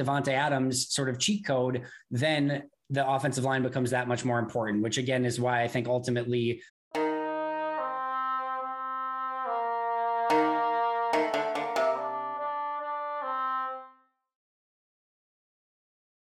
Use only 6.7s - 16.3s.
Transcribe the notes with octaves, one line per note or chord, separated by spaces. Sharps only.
D#3 D#4
C4
C4
A#3
D#3
D#3 A3
D3
D3 A#3
C3
D4
D4
D4
C4